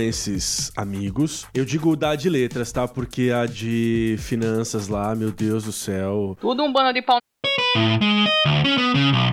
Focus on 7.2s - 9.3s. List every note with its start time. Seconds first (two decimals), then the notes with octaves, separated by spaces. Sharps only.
7.44 C#5
7.58 B4
7.75 A2
8.01 G#3
8.26 D#5
8.45 D2
8.64 C#4
8.78 B3
8.95 C#3
9.13 B1